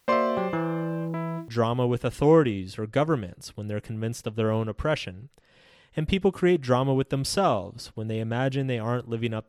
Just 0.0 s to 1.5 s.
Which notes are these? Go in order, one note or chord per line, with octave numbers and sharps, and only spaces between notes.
A#3 F#4 C5 D5 E5 C6
F#3 G4
E3
E4